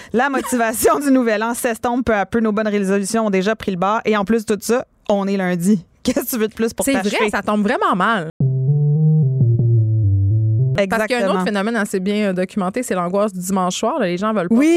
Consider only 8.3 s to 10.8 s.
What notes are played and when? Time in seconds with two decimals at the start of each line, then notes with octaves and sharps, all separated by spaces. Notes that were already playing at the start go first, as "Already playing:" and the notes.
8.40 C3
8.68 D3
8.96 D#3
9.23 C3
9.41 A#2
9.59 A#2
9.77 A2
10.04 G2
10.31 A2
10.59 C3